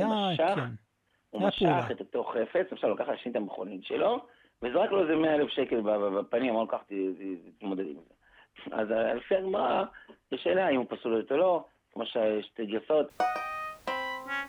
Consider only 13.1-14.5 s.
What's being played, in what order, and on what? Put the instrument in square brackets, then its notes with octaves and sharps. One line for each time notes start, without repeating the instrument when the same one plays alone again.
[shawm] D#5 [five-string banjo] F#5
[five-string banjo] G5
[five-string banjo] C4 [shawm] B5
[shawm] C#4